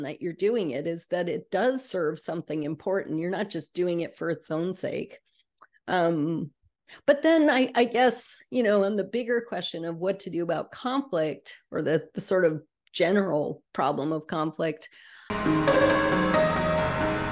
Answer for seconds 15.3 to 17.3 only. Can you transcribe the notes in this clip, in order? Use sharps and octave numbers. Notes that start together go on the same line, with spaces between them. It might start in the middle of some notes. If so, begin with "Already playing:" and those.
Already playing: A#1 G#2 G#3
D#3
G1 C#5
C5
C#5
G1
F#3
E2 D#5
E2
F1
G#2